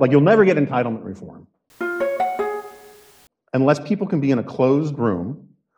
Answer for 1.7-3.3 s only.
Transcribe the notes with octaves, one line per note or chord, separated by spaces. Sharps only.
F4
C#5
F#5
G#4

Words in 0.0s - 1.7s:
Like you'll never get entitlement reform